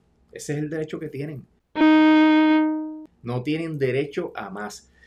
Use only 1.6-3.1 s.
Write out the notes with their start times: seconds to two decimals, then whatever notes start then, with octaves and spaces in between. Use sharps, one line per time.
1.77 D#4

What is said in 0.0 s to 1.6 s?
ese es el derecho que tienen.